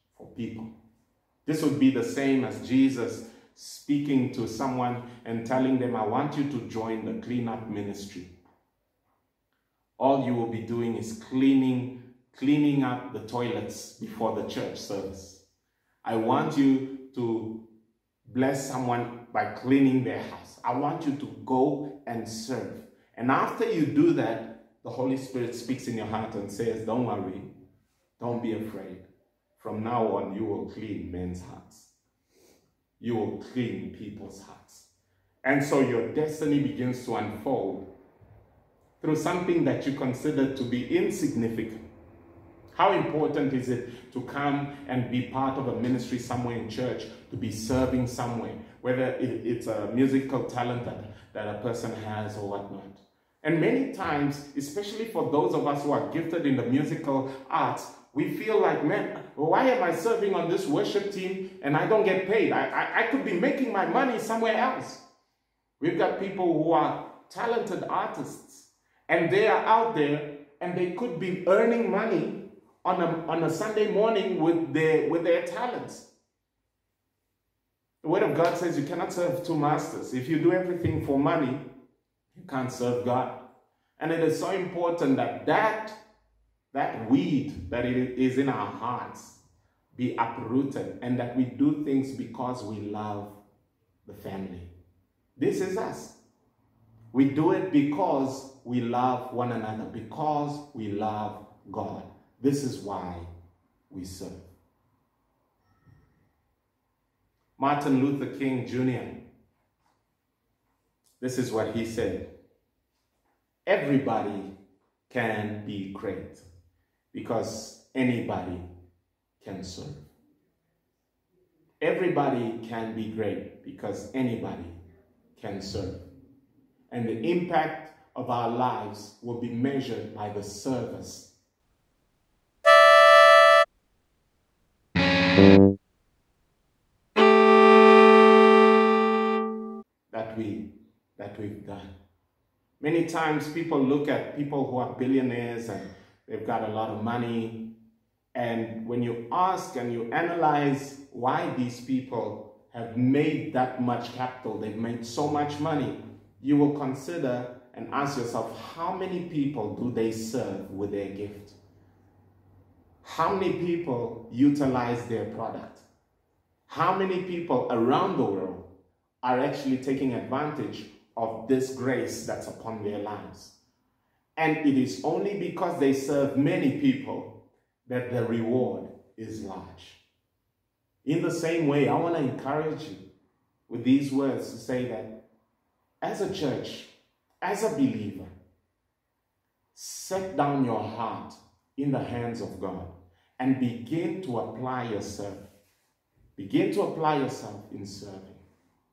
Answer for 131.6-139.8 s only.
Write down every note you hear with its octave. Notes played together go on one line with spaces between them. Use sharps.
D5 E5
F2 C#4
G2
A3 G4